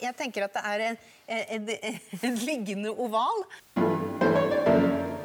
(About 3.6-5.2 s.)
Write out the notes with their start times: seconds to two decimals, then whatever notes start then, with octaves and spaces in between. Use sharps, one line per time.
3.76 G2 E3 A3 F4
4.21 G2 E3 A3 C5
4.36 C#5
4.51 D5
4.66 F#2 D3 F3 A#3 D4 E5